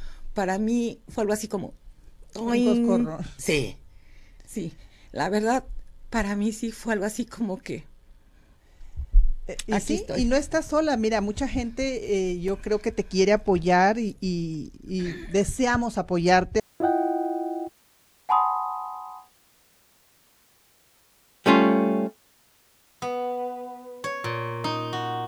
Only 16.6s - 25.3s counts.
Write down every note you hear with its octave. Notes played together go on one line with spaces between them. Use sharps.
E4 F4 D#5 F#5 G5
F#5 G#5 A5 B5 C6 D#6
G3 A3 C#4 F4
B3
C#5
A#2
D#4
F#4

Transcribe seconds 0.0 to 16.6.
para mí fue algo así como... Sí, sí. La verdad, para mí sí fue algo así como que eh, y, y no estás sola, mira, mucha gente eh, yo creo que te quiere apoyar y, deseamos apoyarte.